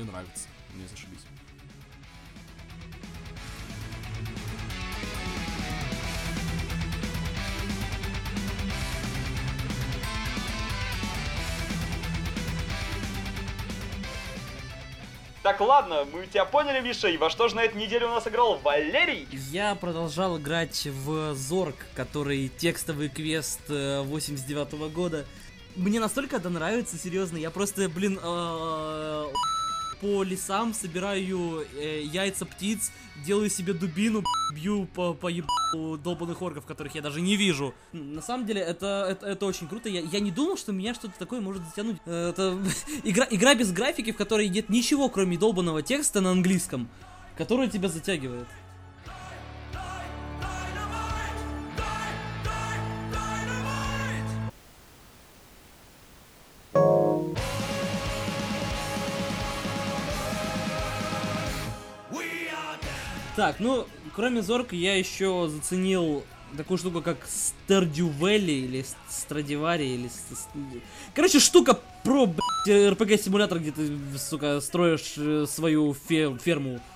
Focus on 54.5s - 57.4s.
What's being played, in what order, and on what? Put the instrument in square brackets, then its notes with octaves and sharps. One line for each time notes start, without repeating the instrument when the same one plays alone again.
[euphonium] G#2 [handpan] D#3 F3 D#4 [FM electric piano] C#5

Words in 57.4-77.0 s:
Так, ну, кроме Зорка, я еще заценил такую штуку, как Valley или Страдивари, или... Короче, штука про, РПГ-симулятор, где ты, сука, строишь э, свою фе- ферму,